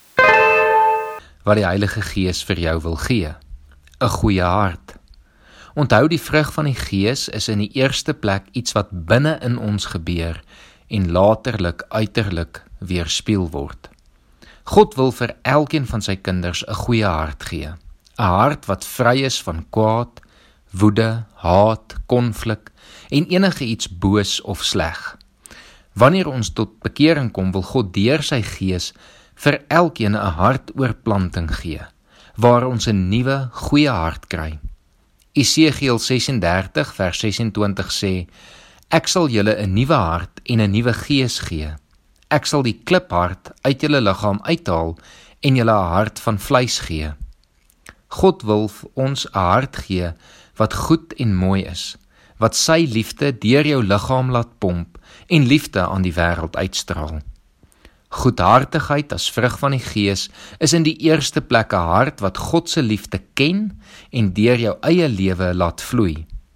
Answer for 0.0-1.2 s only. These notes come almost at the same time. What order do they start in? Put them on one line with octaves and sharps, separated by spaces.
C5 D#5 A4 A5